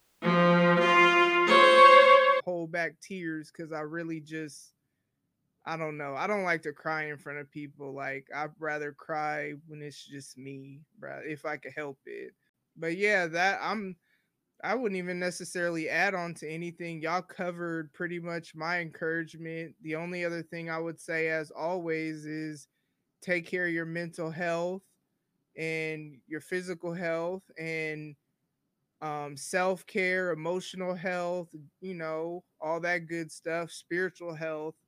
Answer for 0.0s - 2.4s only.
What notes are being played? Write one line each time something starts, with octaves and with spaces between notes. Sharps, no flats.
F3
F4
C5 C#5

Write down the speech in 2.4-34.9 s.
hold back tears because i really just i don't know i don't like to cry in front of people like i'd rather cry when it's just me bruh, if i could help it but yeah that i'm i wouldn't even necessarily add on to anything y'all covered pretty much my encouragement the only other thing i would say as always is take care of your mental health and your physical health and um, self care, emotional health, you know, all that good stuff, spiritual health.